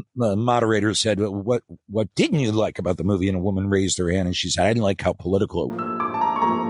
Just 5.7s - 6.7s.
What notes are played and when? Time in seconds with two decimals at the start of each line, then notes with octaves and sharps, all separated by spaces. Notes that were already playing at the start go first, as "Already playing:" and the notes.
Already playing: A2 F3 A#3
5.79 E6
6.00 D6
6.14 A5
6.21 A#5
6.36 C#6
6.42 A2 F3 A#3 A#5